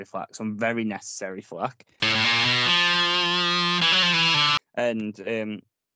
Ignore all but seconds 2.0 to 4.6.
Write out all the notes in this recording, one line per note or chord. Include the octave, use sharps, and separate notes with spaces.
A2
A2
A#2
B2
F3
E3
F#3
F3
E3
D3